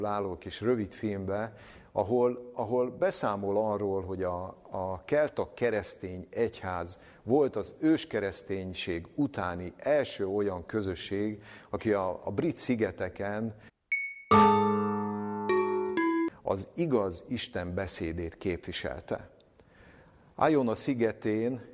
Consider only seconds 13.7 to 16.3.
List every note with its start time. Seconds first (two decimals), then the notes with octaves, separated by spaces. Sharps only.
13.92 C#7
14.31 G#2 A4 A5 D6 D#6
15.49 F#4
15.97 E4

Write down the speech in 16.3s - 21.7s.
az igaz Isten beszédét képviselte. Iona szigetén,